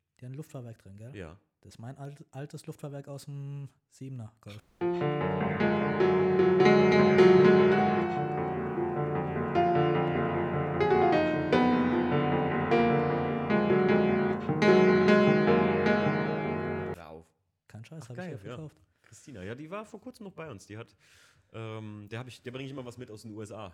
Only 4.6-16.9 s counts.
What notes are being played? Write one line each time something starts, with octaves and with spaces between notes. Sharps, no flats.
F3
D3
F#2
G#1
F3 G#3
D3
F#2 F#3
G#1
F3 F#3
D3 F#3
G#3
F#2
G#3
G#1
F3 F#3
D3
G#3
F#2
F#4
G#1
F3
D3
F2
F#1
F3
D3
F2
F#1
F3 F4
D3
F2
F#1
F3
D3
F2
G#4
F#1 F#4
F4
F3 D#4
D3
F2 B3
F#1
F3
D3
F2
F#1
F3 A#3
D3
F2
F#1
F3 G#3
D3 F#3
F2 G#3
F#1
F#1
D#3
G#3
F#2 F#3
F#1
F#1 G#3
D#3
F#2 A#3
F#1
F#1 G#3
D#3
F#2
F#1
F#1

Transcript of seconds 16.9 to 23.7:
Hör auf. Kein Scheiß, habe ich ja ja. verkauft. Christina, ja, die war vor kurzem noch bei uns. Die hat, ähm, der, ich, der bringe ich immer was mit aus den USA.